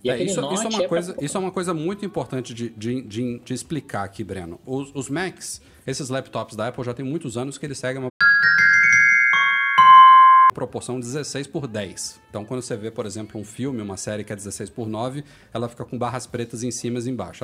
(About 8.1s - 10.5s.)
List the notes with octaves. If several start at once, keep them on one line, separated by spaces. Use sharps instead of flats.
F6 G#6
G6 A#6
G#6 C7
C7
C#7
G#6 C7
C#6
C6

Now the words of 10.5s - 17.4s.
proporção 16 por 10. Então, quando você vê, por exemplo, um filme, uma série que é 16 por 9, ela fica com barras pretas em cima e embaixo.